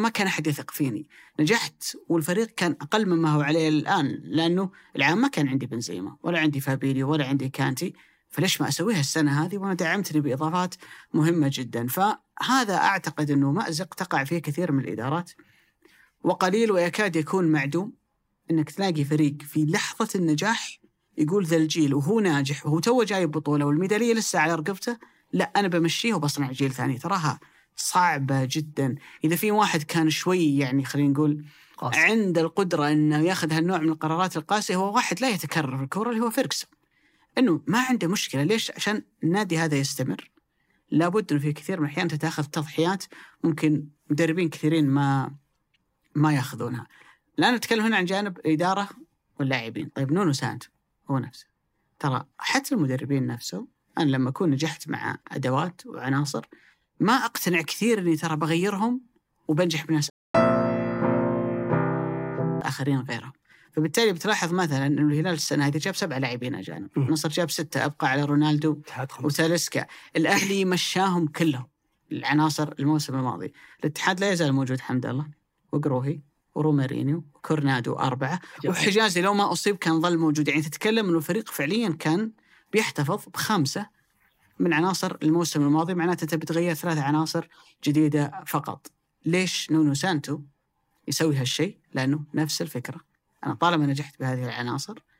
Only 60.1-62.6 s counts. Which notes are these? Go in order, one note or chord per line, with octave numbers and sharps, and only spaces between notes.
C2 A#2 F3 E5
C2 A#2 F3
C2 C3 E3
C3 E3